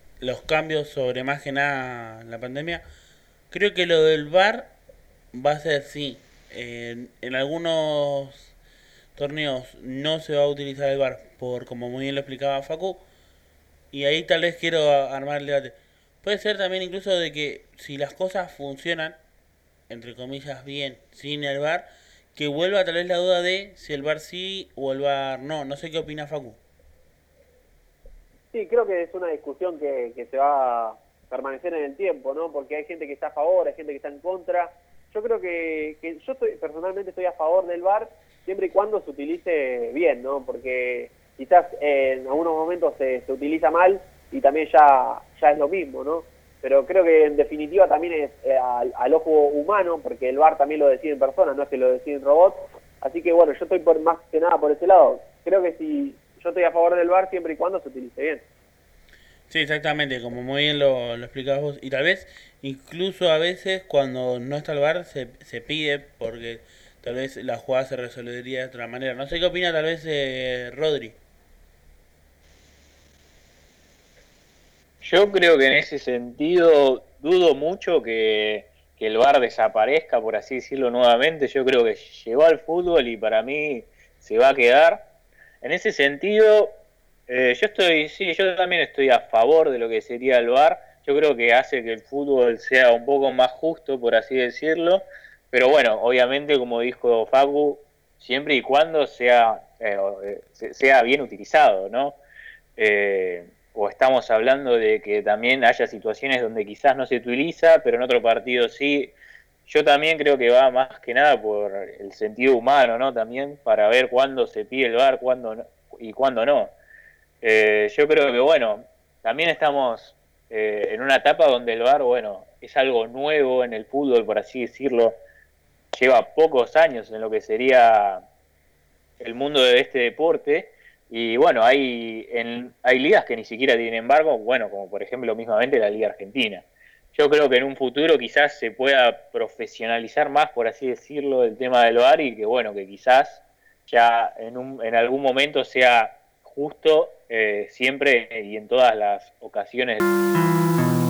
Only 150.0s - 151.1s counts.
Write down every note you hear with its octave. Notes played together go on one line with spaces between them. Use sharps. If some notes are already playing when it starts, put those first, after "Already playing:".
Already playing: G3 F4
E3
B2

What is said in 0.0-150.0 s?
los cambios sobre más que nada la pandemia, creo que lo del VAR va a ser sí. en algunos torneos no se va a utilizar el VAR por como muy bien lo explicaba Facu. Y ahí tal vez quiero armar el debate Puede ser también incluso de que si las cosas funcionan, entre comillas, bien, sin el bar, que vuelva tal vez la duda de si el bar sí o el bar no. No sé qué opina Facu. Sí, creo que es una discusión que, que se va a permanecer en el tiempo, ¿no? Porque hay gente que está a favor, hay gente que está en contra. Yo creo que, que yo estoy, personalmente estoy a favor del bar siempre y cuando se utilice bien, ¿no? Porque quizás en algunos momentos se, se utiliza mal y también ya, ya es lo mismo, ¿no? Pero creo que en definitiva también es eh, al, ojo humano, porque el bar también lo deciden personas, no es que lo deciden robots. Así que bueno, yo estoy por, más que nada por ese lado. Creo que si yo estoy a favor del bar siempre y cuando se utilice bien. Sí, exactamente, como muy bien lo, lo explicabas vos. Y tal vez, incluso a veces, cuando no está el bar, se, se pide porque tal vez la jugada se resolvería de otra manera. No sé qué opina tal vez eh, Rodri. Yo creo que en ese sentido dudo mucho que, el VAR desaparezca, por así decirlo nuevamente. Yo creo que llegó al fútbol y para mí se va a quedar. En ese sentido, eh, yo estoy, sí, yo también estoy a favor de lo que sería el VAR. Yo creo que hace que el fútbol sea un poco más justo, por así decirlo. Pero bueno, obviamente, como dijo Facu, siempre y cuando sea, eh, eh, sea bien utilizado, ¿no? O estamos hablando de que también haya situaciones donde quizás no se utiliza, pero en otro partido sí. Yo también creo que va más que nada por el sentido humano, ¿no? También para ver cuándo se pide el bar cuándo y cuándo no. Eh, yo creo que, bueno, también estamos eh, en una etapa donde el bar, bueno, es algo nuevo en el fútbol, por así decirlo. Lleva pocos años en lo que sería el mundo de este deporte y bueno, hay, en, hay ligas que ni siquiera tienen embargo, bueno, como por ejemplo mismamente la Liga Argentina. Yo creo que en un futuro quizás se pueda profesionalizar más, por así decirlo, el tema del bar y que bueno, que quizás ya en, un, en algún momento sea justo eh, siempre y en todas las ocasiones